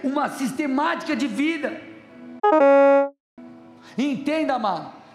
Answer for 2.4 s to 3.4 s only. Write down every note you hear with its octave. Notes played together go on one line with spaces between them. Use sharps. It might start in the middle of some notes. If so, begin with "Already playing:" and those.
G#4
D#4
C#4